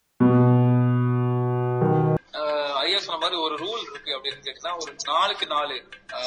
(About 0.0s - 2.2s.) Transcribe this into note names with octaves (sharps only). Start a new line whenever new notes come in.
B2
D#3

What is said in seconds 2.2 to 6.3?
ஆஹ் ஐயா சொன்ன மாதிரி ஒரு ரூல் இருக்கு அப்படின்னு கேட்டீங்கன்னா ஒரு நாலுக்கு நாலு